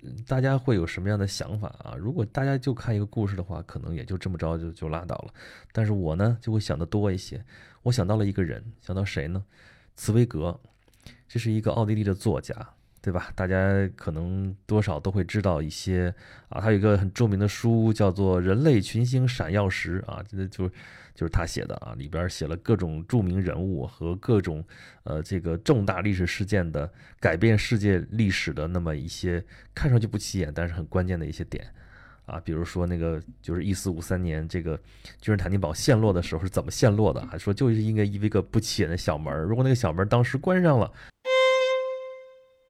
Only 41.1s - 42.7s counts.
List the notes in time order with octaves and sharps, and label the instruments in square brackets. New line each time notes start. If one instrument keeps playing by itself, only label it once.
[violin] C5